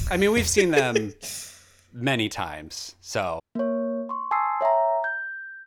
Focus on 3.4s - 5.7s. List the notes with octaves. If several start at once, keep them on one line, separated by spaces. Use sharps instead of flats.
A#3 C#5
C6 C#6
G#5 A5 C6 D#6 E6 C7
C#5 E5 G5 A#5
G6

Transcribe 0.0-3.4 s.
I mean, we've seen them many times, so.